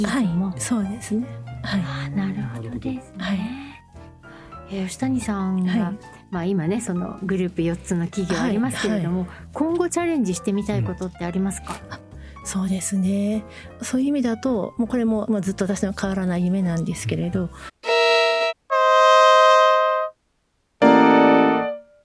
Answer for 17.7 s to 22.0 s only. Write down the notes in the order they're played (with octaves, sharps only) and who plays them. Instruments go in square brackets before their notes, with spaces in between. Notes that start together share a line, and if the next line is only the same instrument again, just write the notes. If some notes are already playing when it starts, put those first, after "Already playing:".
[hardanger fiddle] A#4 E5
[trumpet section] C5 D#5
[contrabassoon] A1 [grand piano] A#3 [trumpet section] A4 D#5 F#5 [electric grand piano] D5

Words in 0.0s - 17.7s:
はい、そうですね。はい、なるほどですはい。吉谷さんが、はい。まあ今ねそのグループ4つの企業ありますけれども、今後チャレンジしてみたいことってありますか、そうですね。そういう意味だと、もうこれもまあずっと私の変わらない夢なんですけれど、